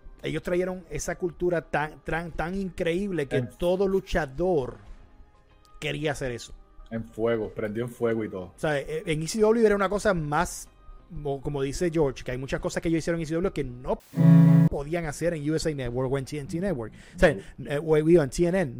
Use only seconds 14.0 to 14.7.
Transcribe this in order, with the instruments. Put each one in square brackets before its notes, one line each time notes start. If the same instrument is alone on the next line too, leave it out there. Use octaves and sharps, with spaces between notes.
[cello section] C#3 E3